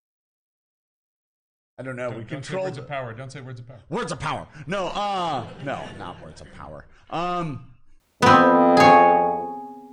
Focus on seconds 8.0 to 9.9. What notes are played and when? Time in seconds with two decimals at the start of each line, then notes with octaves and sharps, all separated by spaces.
8.22 F2 B3 C4
8.77 G#4 C#5